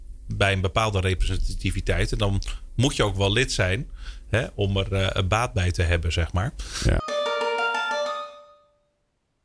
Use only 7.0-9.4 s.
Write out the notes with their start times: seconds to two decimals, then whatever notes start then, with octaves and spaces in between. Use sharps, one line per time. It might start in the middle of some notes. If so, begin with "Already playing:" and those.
Already playing: D#5
7.08 D5
7.26 A#4
7.41 A#4
7.58 F5
7.74 A5
7.91 D5
8.06 D#6